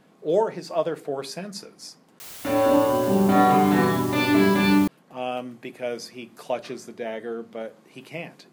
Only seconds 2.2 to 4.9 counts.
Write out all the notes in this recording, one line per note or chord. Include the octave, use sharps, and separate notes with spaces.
A2 D4
D4
B2
G3
B2 D4
D3 G3
B2 E3
B2
B2 D4
G3 E4
G3 D4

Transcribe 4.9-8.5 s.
Um, because he clutches the dagger, but he can't.